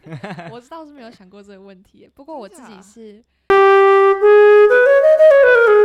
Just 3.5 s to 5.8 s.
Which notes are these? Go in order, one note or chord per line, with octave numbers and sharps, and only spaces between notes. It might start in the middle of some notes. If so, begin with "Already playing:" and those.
Already playing: G4
G#4
B4
C#5
D#5
D#5
C#5
B4
A#4
G#4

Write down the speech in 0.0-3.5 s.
我倒是没有想过这个问题， 不过我自己是，